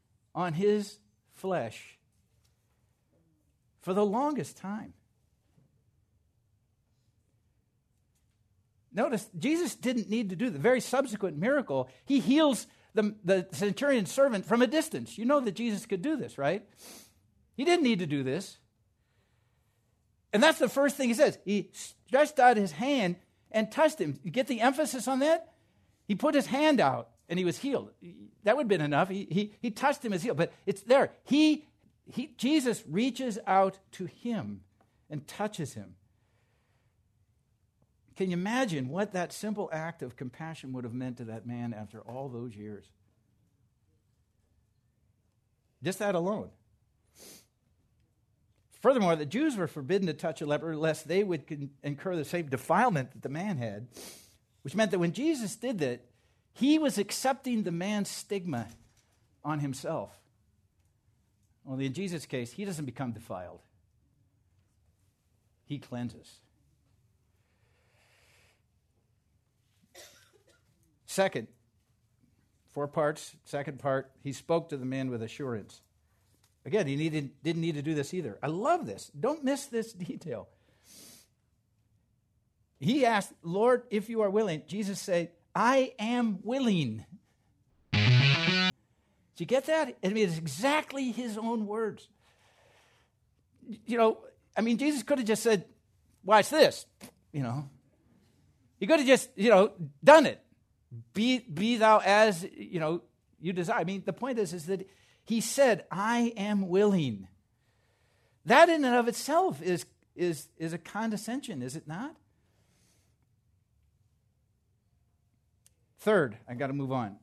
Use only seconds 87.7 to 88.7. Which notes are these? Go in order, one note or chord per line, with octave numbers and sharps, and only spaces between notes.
G#2
B2
C#3
E3
F#3